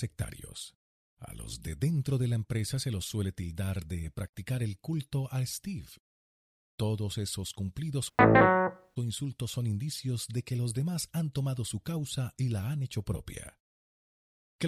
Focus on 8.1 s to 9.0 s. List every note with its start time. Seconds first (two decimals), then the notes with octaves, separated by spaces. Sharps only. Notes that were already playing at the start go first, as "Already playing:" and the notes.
8.19 A1 B3
8.35 C4
8.41 F#3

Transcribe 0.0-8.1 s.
sectarios. A los de dentro de la empresa se los suele tildar de practicar el culto a Steve. Todos esos cumplidos